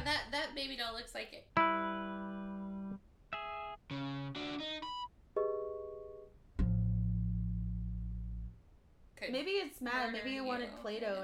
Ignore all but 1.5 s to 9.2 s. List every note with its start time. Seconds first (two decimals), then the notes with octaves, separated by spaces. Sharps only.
1.57 G3 E4 B4
3.33 G#4 E5
3.91 C#3
4.36 D4 F#4
4.60 D#4
4.83 B5
5.36 G4 G#4 B4 D#5 C#6
6.59 A1 F3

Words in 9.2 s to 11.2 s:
could. Maybe it's mad. Maybe it you wanted Play-Doh